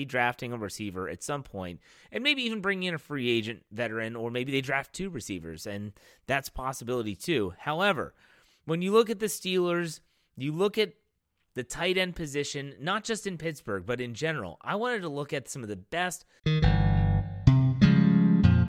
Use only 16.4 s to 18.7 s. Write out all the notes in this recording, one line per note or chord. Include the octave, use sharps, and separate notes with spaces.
D#3
G1 E3
C3
C#3 F3 G3 G#3
F2 A#2 F3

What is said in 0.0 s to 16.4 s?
drafting a receiver at some point, and maybe even bringing in a free agent veteran, or maybe they draft two receivers, and that's possibility too. However, when you look at the Steelers, you look at the tight end position, not just in Pittsburgh, but in general. I wanted to look at some of the best